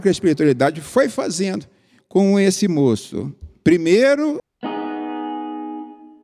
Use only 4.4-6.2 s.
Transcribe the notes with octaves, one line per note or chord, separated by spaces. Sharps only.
B3 D#4 G#4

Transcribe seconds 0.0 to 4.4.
que a espiritualidade foi fazendo com esse moço. Primeiro